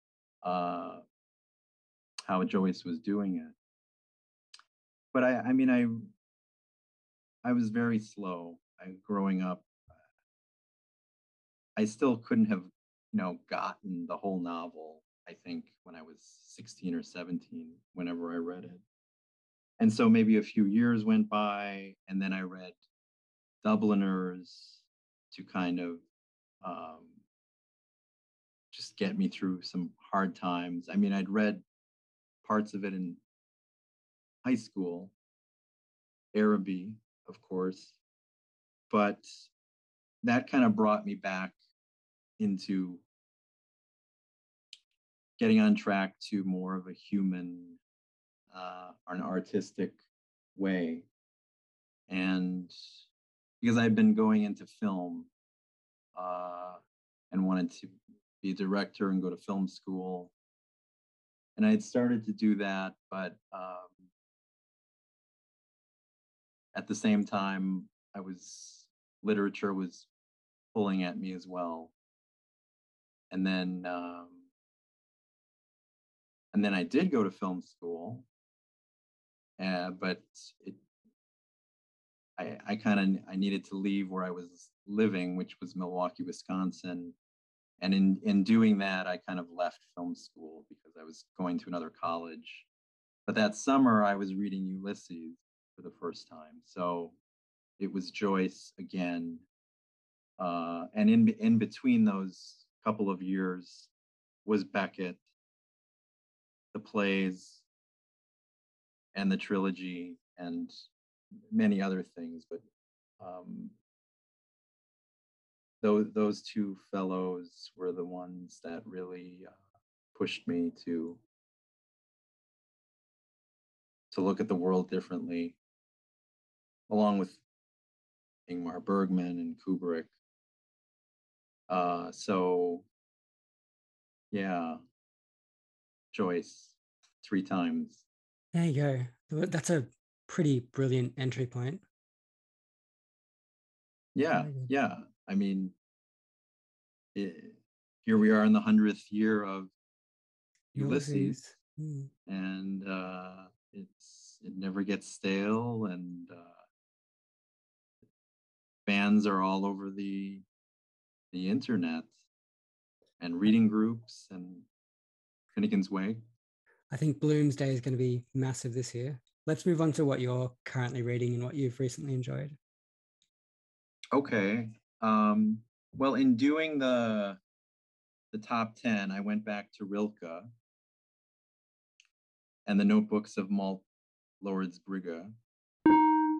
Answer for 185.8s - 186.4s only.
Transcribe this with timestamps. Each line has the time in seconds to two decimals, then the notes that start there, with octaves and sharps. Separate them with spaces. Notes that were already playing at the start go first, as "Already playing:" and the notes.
185.86 D#4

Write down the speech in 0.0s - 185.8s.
uh, how Joyce was doing it. But I, I mean, I, I was very slow. I, growing up, I still couldn't have, you know, gotten the whole novel. I think when I was 16 or 17, whenever I read it. And so maybe a few years went by, and then I read Dubliners to kind of um, just get me through some hard times. I mean, I'd read parts of it in high school, Araby, of course, but that kind of brought me back into getting on track to more of a human uh, or an artistic way. And because I've been going into film uh, and wanted to be a director and go to film school. And I had started to do that, but um, at the same time, I was literature was pulling at me as well. And then, um, and then I did go to film school, uh, but it I, I kind of I needed to leave where I was living, which was Milwaukee, Wisconsin. And in, in doing that, I kind of left film school because I was going to another college. But that summer, I was reading Ulysses for the first time. So it was Joyce again. Uh, and in, in between those couple of years was Beckett, the plays, and the trilogy, and many other things, but um, those those two fellows were the ones that really uh, pushed me to to look at the world differently, along with Ingmar Bergman and Kubrick. Uh, so, yeah, Joyce three times. There you go. That's a pretty brilliant entry point. Yeah, yeah. I mean, it, here we are in the hundredth year of Ulysses, Ulysses. Mm. and uh, it's it never gets stale, and uh, fans are all over the the internet and reading groups and Finnegans Wake. I think Bloomsday is going to be massive this year. Let's move on to what you're currently reading and what you've recently enjoyed. Okay. Um, well, in doing the the top 10, I went back to Rilke and the notebooks of Malte Laurids Brigge.